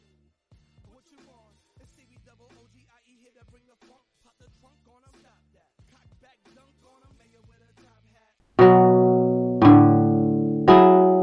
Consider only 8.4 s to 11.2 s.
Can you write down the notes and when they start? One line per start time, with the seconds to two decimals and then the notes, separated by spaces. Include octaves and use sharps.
8.59 B2 F#3
9.62 A2 D3
10.68 F#3 E4 G#4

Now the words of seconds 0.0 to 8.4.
What you want? It's CB double OGIE here to bring the funk. Pop the trunk on them, stop that. Cock back, dunk on them, mayor with a top hat.